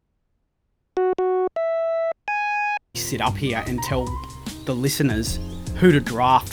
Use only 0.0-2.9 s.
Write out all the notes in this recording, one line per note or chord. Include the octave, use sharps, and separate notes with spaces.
F#4
F#4
E5
G#5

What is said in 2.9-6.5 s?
sit up here and tell the listeners who to draft